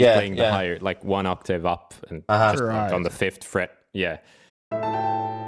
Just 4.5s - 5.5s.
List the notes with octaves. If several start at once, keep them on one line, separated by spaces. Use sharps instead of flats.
A2 E5
A5
G5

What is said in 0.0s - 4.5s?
Yeah, playing the yeah. higher, like one octave up and Uh-huh. just Right. on the fifth fret. Yeah.